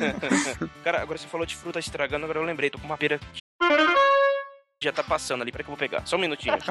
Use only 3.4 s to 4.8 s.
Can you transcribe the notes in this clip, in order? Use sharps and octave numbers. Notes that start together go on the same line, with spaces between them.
F4
D4
D#4
F4
C#5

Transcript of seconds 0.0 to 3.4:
cara, agora você falou de fruta estragando, agora eu lembrei, tô com uma pera que